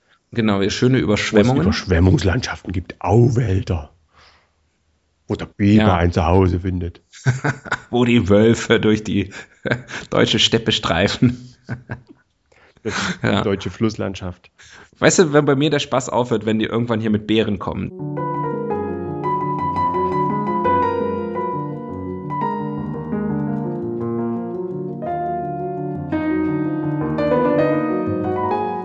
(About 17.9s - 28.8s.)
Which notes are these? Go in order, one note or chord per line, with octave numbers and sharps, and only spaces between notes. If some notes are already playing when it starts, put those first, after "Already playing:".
Already playing: F#3
D3
F3 B4 B5
D3 B5
A#4 A#5
G#3
F#2 G#4 G#5
F3
D3
F#3 B5
D3 B5
F2 B5
F2 B5
F#3 B5
D3 B5
G#3 B5
F3 B5
F#2 B4 B5
F#2 A#4 A#5
G#3
F3
F#3 B4 B5
D3
A#3
F#2
F#3
D3
B5
G#3 A#4 A#5
D3
D#2
D#2
G#3
D3
A#3
F3
A#2
A#2
A#3
F3
F#3
D3
A#3
D#5
D#2 F4 F5
F#3
D3
F#3
D3
F2
F2 D#4 D#5
F#3
D3
F3
D3
D#2
D#2 D4 D5
F3 B3 B4
D4 D5
D3 D#4 D#5
A#3
F#3
G#2
G#2 F#4 F#5
B5
A#3 A#5
G#4 G#5
F#3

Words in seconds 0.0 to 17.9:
Genau, schöne Wo es Überschwemmungen. Überschwemmungslandschaften gibt, Auwälder. Wo der Biber Ja. ein Zuhause findet. wo die Wölfe durch die deutsche Steppe streifen. Ja. deutsche Flusslandschaft. Weißt du, wenn bei mir der Spaß aufhört, wenn die irgendwann hier mit Bären kommen,